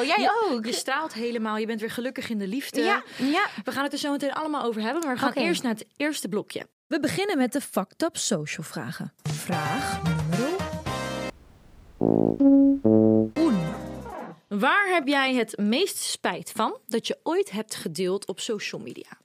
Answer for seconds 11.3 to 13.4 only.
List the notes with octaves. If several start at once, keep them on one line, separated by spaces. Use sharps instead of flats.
A1
C#4
A2